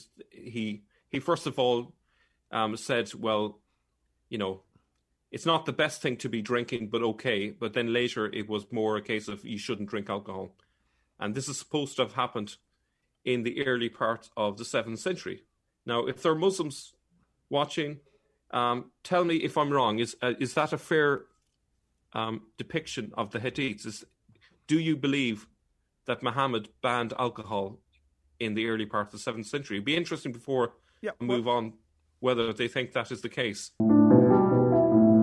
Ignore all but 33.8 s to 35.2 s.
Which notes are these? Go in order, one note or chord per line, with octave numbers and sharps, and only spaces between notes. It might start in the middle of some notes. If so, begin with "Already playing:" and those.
Already playing: A2
D4
B2
G3
B2
E4
A2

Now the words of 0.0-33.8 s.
He he first of all um, said, well, you know, it's not the best thing to be drinking, but okay. But then later it was more a case of you shouldn't drink alcohol. And this is supposed to have happened in the early part of the 7th century. Now, if there are Muslims watching, um, tell me if I'm wrong. Is, uh, is that a fair um, depiction of the Hadiths? Is, do you believe that Muhammad banned alcohol in the early part of the 7th century? It'd be interesting before yeah, move well, on whether they think that is the case.